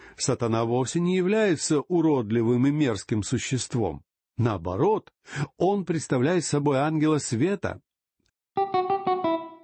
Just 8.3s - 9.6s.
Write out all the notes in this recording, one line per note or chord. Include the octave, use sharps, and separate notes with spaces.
G4
F#4
G4
F#4
E4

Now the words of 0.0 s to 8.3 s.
сатана вовсе не является уродливым и мерзким существом. Наоборот, он представляет собой ангела света.